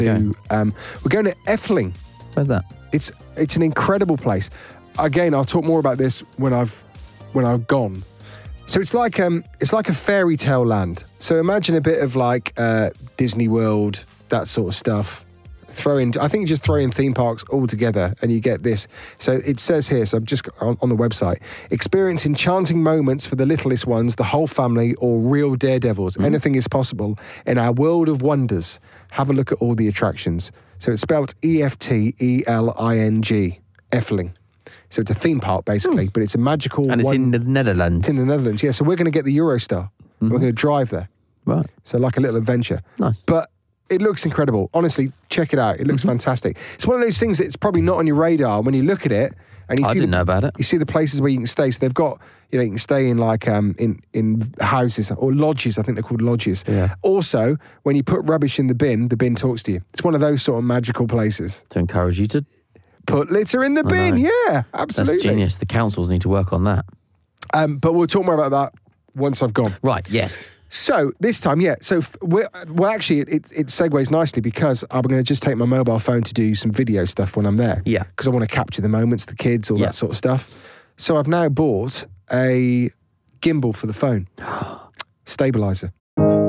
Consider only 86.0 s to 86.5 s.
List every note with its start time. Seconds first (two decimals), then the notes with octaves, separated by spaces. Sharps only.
86.17 G#2 D#3 G#3 D#4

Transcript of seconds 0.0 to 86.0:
Where to um, we're going to Efteling. Where's that? It's it's an incredible place. Again, I'll talk more about this when I've when I've gone. So it's like um it's like a fairy tale land. So imagine a bit of like uh, Disney World, that sort of stuff. Throw in, I think you just throw in theme parks all together and you get this. So it says here, so I'm just on, on the website, experience enchanting moments for the littlest ones, the whole family, or real daredevils. Mm-hmm. Anything is possible in our world of wonders. Have a look at all the attractions. So it's spelled E F T E L I N G, Efteling. So it's a theme park basically, hmm. but it's a magical And it's one- in the Netherlands. it's in the Netherlands, yeah. So we're going to get the Eurostar. We're mm-hmm. going to drive there. right. So like a little adventure. Nice. But it looks incredible. Honestly, check it out. It Mm-hmm. looks fantastic. It's one of those things that's probably not on your radar when you look at it and you I see didn't the, know about it. You see the places where you can stay. So they've got, you know, you can stay in like um in in houses or lodges. I think they're called lodges. Yeah. Also, when you put rubbish in the bin, the bin talks to you. It's one of those sort of magical places. To encourage you to. Put litter in the bin. Yeah, absolutely. That's genius. The councils need to work on that. Um, but we'll talk more about that once I've gone. Right. Yes. So this time, yeah. So we're, well, actually, it, it, it segues nicely because I'm going to just take my mobile phone to do some video stuff when I'm there. Yeah. Because I want to capture the moments, the kids, all Yeah. that sort of stuff. So I've now bought a gimbal for the phone, stabilizer.